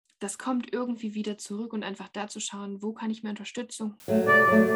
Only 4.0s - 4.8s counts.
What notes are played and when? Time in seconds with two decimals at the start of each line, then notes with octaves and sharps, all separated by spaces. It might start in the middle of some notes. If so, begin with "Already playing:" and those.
4.08 F#3 A3
4.27 C3 D5
4.48 F#3 A3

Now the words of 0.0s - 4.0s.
das kommt irgendwie wieder zurück und einfach da zu schauen, wo kann ich mir Unterstützung